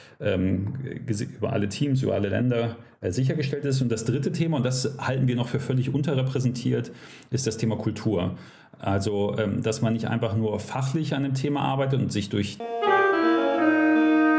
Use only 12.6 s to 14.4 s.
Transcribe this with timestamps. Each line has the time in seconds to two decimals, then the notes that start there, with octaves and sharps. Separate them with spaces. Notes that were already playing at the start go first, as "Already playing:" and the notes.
Already playing: A#3
12.82 G#4
12.87 A#2 G4
13.10 E4
13.23 A#3
13.34 C#4
13.52 E4
13.58 A#2 D#4
13.93 A#3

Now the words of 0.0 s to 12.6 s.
über alle Teams, über alle Länder äh, sichergestellt ist. Und das dritte Thema, und das halten wir noch für völlig unterrepräsentiert, ist das Thema Kultur. Also, ähm, dass man nicht einfach nur fachlich an dem Thema arbeitet und sich durch